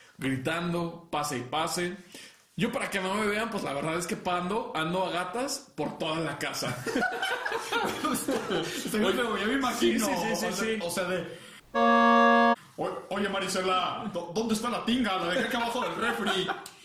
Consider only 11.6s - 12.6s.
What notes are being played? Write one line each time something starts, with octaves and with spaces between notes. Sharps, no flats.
A#3 C#5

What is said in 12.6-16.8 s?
oye Marisela, ¿dónde está la tinga? La dejé acá abajo del refri.